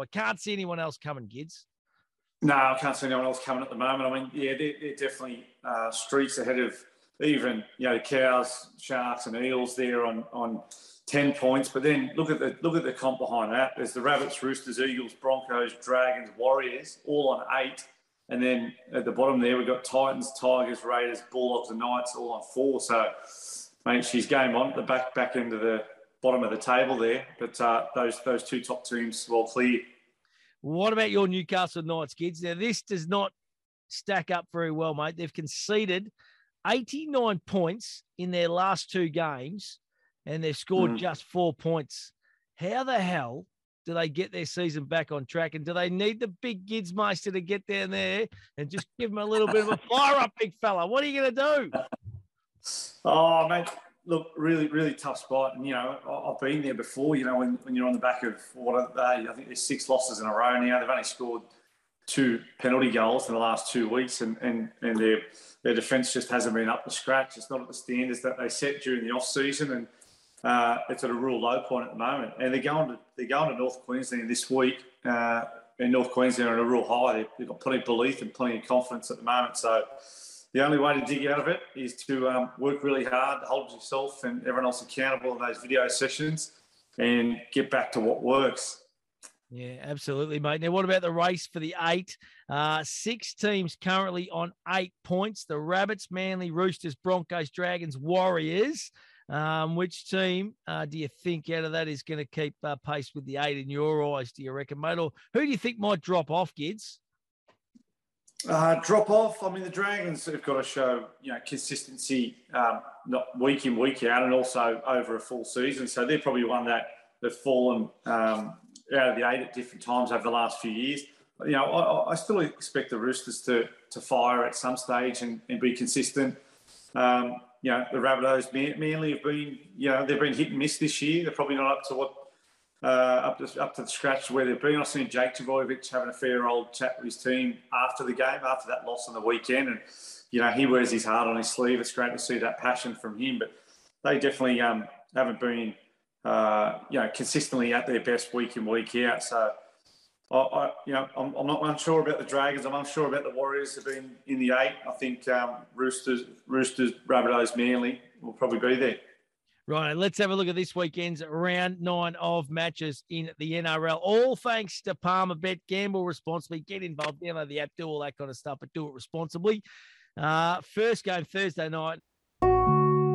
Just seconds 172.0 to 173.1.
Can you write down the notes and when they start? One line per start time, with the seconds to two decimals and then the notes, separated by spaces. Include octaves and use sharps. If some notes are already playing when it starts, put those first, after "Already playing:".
172.42 A1 F#4
172.67 D3 A3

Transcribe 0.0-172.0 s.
I can't see anyone else coming, Gids. No, I can't see anyone else coming at the moment. I mean, yeah, they're, they're definitely uh, streets ahead of even you know cows, sharks, and eels there on on ten points. But then look at the look at the comp behind that. There's the rabbits, roosters, eagles, broncos, dragons, warriors, all on eight. And then at the bottom there, we've got Titans, Tigers, Raiders, Bulldogs, and Knights all on four. So, mate, she's game on the back back end of the bottom of the table there. But uh, those those two top teams well clear. What about your Newcastle Knights, Gids? Now, this does not stack up very well, mate. They've conceded 89 points in their last two games and they've scored mm. just four points. How the hell do they get their season back on track? And do they need the big Gidsmeister to get down there and just give them a little bit of a fire up, big fella? What are you going to do? Oh, mate, look, really, really tough spot. And, you know, I've been there before, you know, when, when you're on the back of what are they? I think there's six losses in a row now. They've only scored two penalty goals in the last two weeks, and, and, and their, their defence just hasn't been up to scratch. It's not at the standards that they set during the off season. And, uh, it's at a real low point at the moment. And they're going to they're going to North Queensland this week. Uh, and North Queensland are at a real high. They've, got plenty of belief and plenty of confidence at the moment. So the only way to dig out of it is to um, work really hard, hold yourself and everyone else accountable in those video sessions, and get back to what works. Yeah, absolutely, mate. Now, what about the race for the eight? Uh, six teams currently on eight points the Rabbits, Manly, Roosters, Broncos, Dragons, Warriors. Um, which team uh, do you think out of that is going to keep uh, pace with the eight in your eyes, do you reckon, mate? Or who do you think might drop off, Gids? Uh, drop off. I mean, the Dragons have got to show you know consistency, um, not week in week out, and also over a full season. So they're probably one that they've fallen um, out of the eight at different times over the last few years. You know, I, I still expect the Roosters to to fire at some stage and, and be consistent. Um, you know, the Rabbitohs Manly have been, you know, they've been hit and miss this year. They're probably not up to what, uh, up to up to the scratch where they've been. I've seen Jake Trbojevic having a fair old chat with his team after the game, after that loss on the weekend, and you know he wears his heart on his sleeve. It's great to see that passion from him, but they definitely um, haven't been, uh, you know, consistently at their best week in week out. So I, I, you know, I'm, I'm, not unsure about the Dragons. I'm unsure about the Warriors have been in the eight. I think um, Roosters, Roosters, Rabbitohs, Manly will probably be there. Right, let's have a look at this weekend's round nine of matches in the NRL. All thanks to Palmer Bet. Gamble responsibly. Get involved. Download the app. Do all that kind of stuff, but do it responsibly. Uh, first game Thursday night.